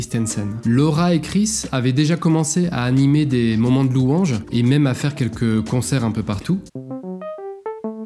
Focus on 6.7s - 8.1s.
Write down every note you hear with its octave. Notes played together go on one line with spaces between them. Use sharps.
C3
C4
F#3
D#5
G4
A4
A3